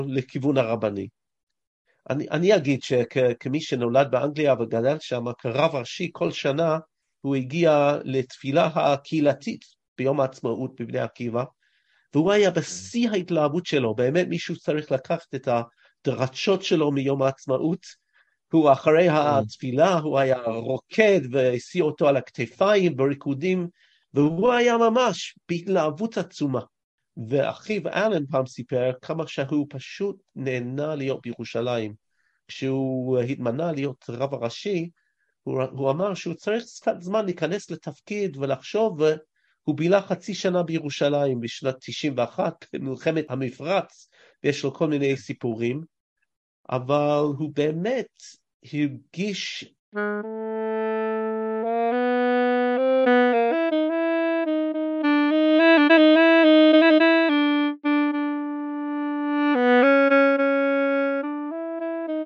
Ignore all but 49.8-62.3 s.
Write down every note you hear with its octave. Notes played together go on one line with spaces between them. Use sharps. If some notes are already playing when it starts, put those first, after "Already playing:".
G#3
A3
A#3
B3
C4
B3
A#3
E4
D#4
E4
D#4
D#4
D4
D#4
E4
D4
E4
D#4
E4
D#4
D#4
E4
D#4
E4
D4
D4
D4
B3
C#4
C#4
C#4
D4
E4
E4
D#4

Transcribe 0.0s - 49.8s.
לכיוון הרבני. אני, אני אגיד שכמי שנולד באנגליה וגדל שם, כרב ראשי כל שנה הוא הגיע לתפילה הקהילתית ביום העצמאות בבני עקיבא, והוא היה בשיא ההתלהבות שלו, באמת מישהו צריך לקחת את הדרשות שלו מיום העצמאות, הוא אחרי התפילה, הוא היה רוקד והסיע אותו על הכתפיים בריקודים, והוא היה ממש בהתלהבות עצומה. ואחיו אלן פעם סיפר כמה שהוא פשוט נהנה להיות בירושלים. כשהוא התמנה להיות רב הראשי, הוא, הוא אמר שהוא צריך קצת זמן להיכנס לתפקיד ולחשוב, והוא בילה חצי שנה בירושלים בשנת 91, במלחמת המפרץ, ויש לו כל מיני סיפורים, אבל הוא באמת הרגיש